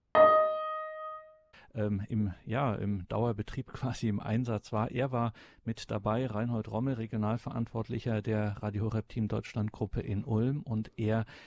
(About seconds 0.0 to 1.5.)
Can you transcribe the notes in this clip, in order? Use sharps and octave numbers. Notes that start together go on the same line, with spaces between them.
D#5